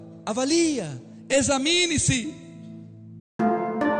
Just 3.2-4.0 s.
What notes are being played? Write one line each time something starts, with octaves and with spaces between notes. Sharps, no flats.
A3 F4
D4 D5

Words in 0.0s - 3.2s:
avalia, examine-se.